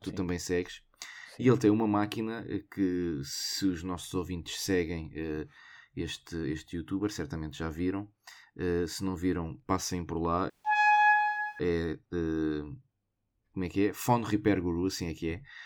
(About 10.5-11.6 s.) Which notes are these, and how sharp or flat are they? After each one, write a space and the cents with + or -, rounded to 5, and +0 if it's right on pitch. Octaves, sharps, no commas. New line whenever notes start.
G#5 +20